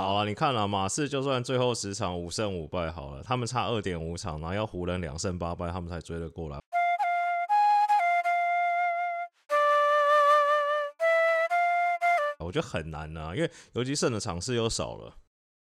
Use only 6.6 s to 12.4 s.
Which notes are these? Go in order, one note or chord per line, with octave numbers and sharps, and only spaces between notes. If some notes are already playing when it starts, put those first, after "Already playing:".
F5
G#5
F5
G#5
G#5
F5
F5
D5
E5
F5
F5
D5